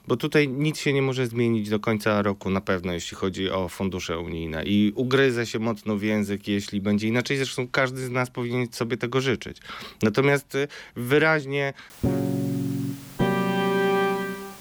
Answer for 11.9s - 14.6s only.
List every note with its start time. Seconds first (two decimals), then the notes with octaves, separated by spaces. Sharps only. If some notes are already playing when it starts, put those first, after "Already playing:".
12.03 A#2 C#3 F#3
13.20 C3 F#3 G3 A#3 G4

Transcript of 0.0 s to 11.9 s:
Bo tutaj nic się nie może zmienić do końca roku na pewno, jeśli chodzi o fundusze unijne. I ugryzę się mocno w język, jeśli będzie inaczej. Zresztą każdy z nas powinien sobie tego życzyć. Natomiast y, wyraźnie